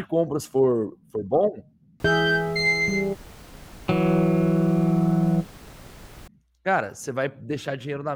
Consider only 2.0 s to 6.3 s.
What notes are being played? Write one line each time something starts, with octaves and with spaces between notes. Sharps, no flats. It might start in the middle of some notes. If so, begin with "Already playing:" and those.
E3 G#4 E5 G6
C7
G3
E3 F#3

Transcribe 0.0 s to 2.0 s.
compras for, for bom,